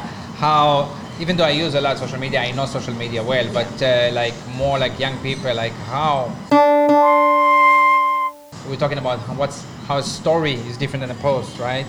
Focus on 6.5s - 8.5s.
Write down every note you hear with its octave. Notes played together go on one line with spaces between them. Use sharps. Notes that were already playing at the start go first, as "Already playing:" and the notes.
D4
D4
C6